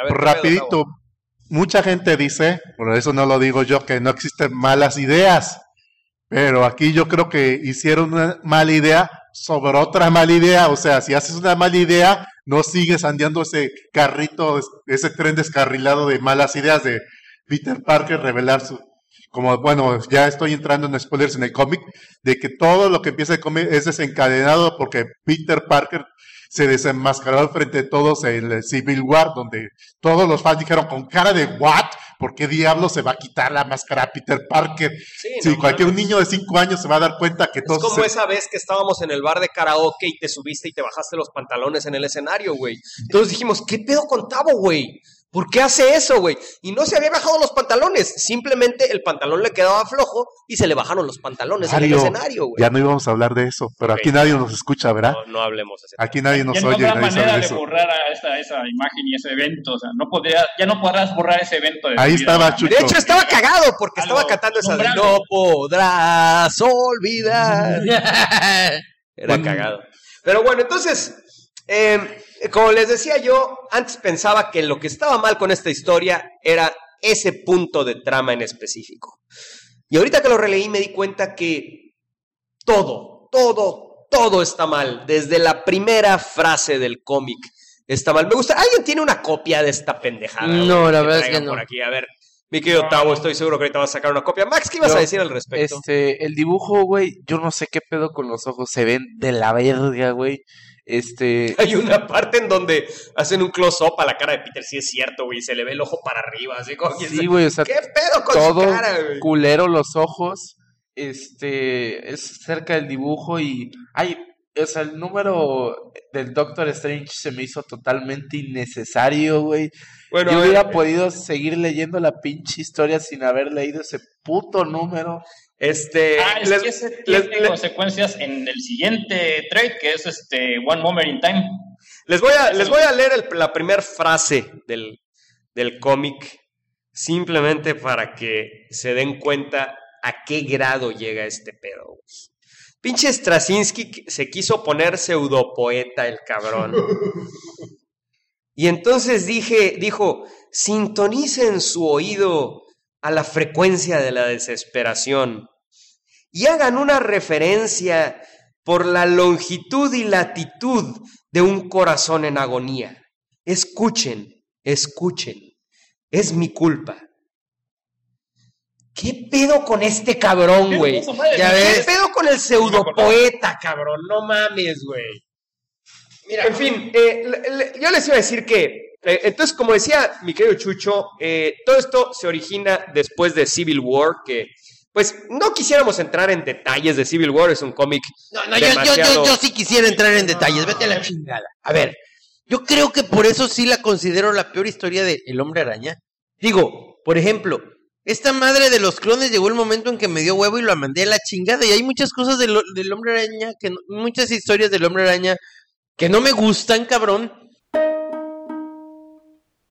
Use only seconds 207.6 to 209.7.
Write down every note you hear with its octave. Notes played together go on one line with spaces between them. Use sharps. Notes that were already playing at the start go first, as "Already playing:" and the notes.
D#4 D#5
D#4
D#4